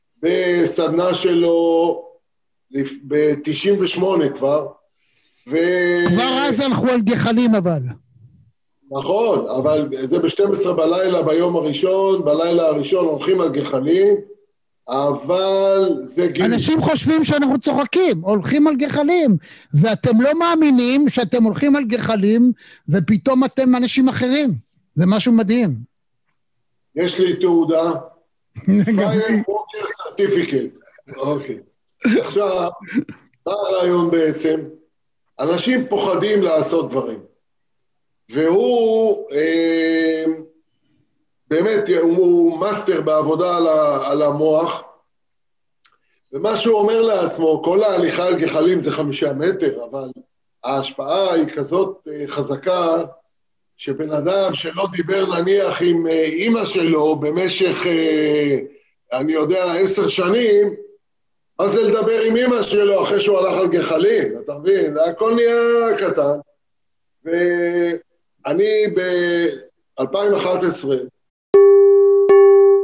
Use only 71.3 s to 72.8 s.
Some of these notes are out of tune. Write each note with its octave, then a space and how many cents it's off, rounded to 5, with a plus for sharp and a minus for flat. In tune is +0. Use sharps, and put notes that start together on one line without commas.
G4 +25
G4 +15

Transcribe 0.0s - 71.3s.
בסדנה שלו ב-98 כבר. ו... כבר אז הלכו על גחלים אבל. נכון, אבל זה ב-12 בלילה ביום הראשון, בלילה הראשון הולכים על גחלים, אבל זה גיל... אנשים חושבים שאנחנו צוחקים, הולכים על גחלים, ואתם לא מאמינים שאתם הולכים על גחלים, ופתאום אתם אנשים אחרים. זה משהו מדהים. יש לי תעודה, פייר ווקר סרטיפיקט. אוקיי. עכשיו, מה הרעיון בעצם? אנשים פוחדים לעשות דברים. והוא אה, באמת, הוא מאסטר בעבודה על, ה, על המוח, ומה שהוא אומר לעצמו, כל ההליכה על גחלים זה חמישה מטר, אבל ההשפעה היא כזאת אה, חזקה, שבן אדם שלא דיבר נניח עם אה, אימא שלו במשך, אה, אני יודע, עשר שנים, מה זה לדבר עם אימא שלו אחרי שהוא הלך על גחלים, אתה מבין? הכל נהיה קטן. ואני ב-2011,